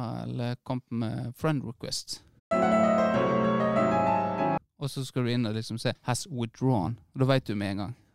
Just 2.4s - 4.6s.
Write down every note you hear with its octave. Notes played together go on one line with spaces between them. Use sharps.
A2 F#3 C4 E5
F#5
E5
D#5
C5
C2 C3 F#3 A3 C#5
C#5
C#5
D#5
G#2 F#3 C4 D#4 E5
G#5
A5
D#3 F#3 C#4 E4 G#5